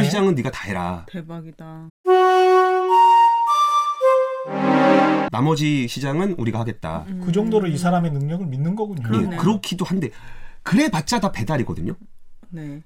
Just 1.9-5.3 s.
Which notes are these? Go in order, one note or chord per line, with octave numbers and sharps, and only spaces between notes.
F#4
A#5
D6
C5
D#3 G3 C4 C#4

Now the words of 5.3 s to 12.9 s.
나머지 시장은 우리가 하겠다. 그 정도로 이 사람의 능력을 믿는 거군요. 예. 그렇기도 한데 그래봤자 다 배달이거든요. 네.